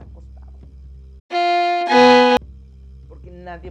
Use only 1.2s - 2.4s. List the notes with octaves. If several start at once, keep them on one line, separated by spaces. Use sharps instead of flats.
F4
B3 G#5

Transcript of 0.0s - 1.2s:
acostado.